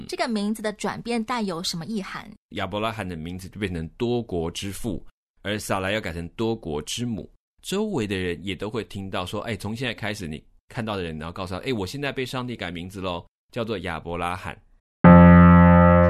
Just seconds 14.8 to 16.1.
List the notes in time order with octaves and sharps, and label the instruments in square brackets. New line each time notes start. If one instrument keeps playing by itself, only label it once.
[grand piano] F2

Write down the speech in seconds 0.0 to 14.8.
这个名字的转变带有什么意涵？亚伯拉罕的名字就变成多国之父，而撒兰要改成多国之母。周围的人也都会听到说：“哎，从现在开始，你看到的人，然后告诉他：哎，我现在被上帝改名字喽，叫做亚伯拉罕。”